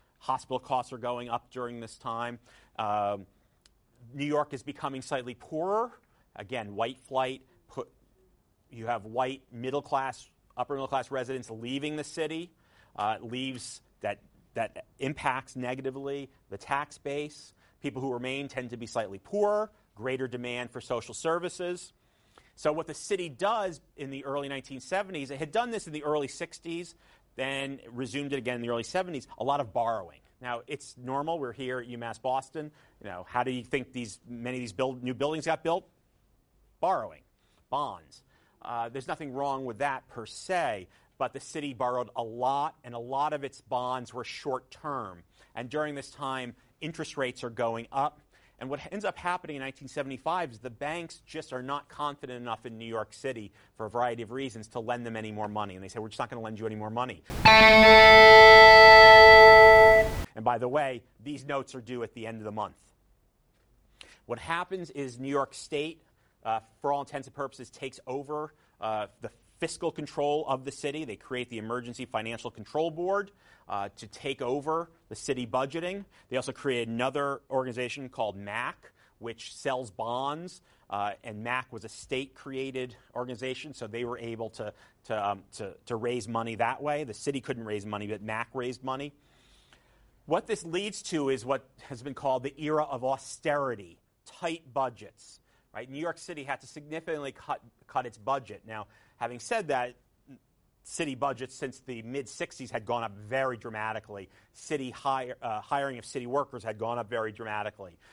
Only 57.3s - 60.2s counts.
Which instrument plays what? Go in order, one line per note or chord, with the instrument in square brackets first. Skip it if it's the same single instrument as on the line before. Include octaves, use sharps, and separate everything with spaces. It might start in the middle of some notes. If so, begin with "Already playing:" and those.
[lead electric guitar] E5 A5
[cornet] A4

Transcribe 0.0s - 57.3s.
Hospital costs are going up during this time. Um, New York is becoming slightly poorer. Again, white flight. Put, you have white middle class upper middle class residents leaving the city, uh, leaves that, that impacts negatively the tax base. People who remain tend to be slightly poorer, greater demand for social services. So, what the city does in the early 1970s, it had done this in the early 60s, then resumed it again in the early 70s, a lot of borrowing. Now, it's normal. We're here at UMass Boston. You know, how do you think these many of these build, new buildings got built? Borrowing, bonds. Uh, there's nothing wrong with that per se, but the city borrowed a lot, and a lot of its bonds were short term. And during this time, interest rates are going up. And what ends up happening in 1975 is the banks just are not confident enough in New York City for a variety of reasons to lend them any more money. And they say, we're just not going to lend you any more money.